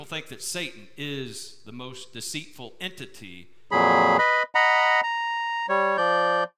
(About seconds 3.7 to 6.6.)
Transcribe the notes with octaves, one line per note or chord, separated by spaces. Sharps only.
F2 A#2 F#3 G#4 B5
B4 D#5 B5
D#5 F#5 A#5 B5
A#5
G3 C#5
F3 D5 G6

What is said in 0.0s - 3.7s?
think that Satan is the most deceitful entity